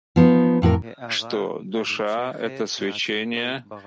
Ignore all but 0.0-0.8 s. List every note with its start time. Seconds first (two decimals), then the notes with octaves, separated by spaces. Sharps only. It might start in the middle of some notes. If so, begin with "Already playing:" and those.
0.16 F3 B3 D4 D#4
0.62 F2 A2 F4 A#4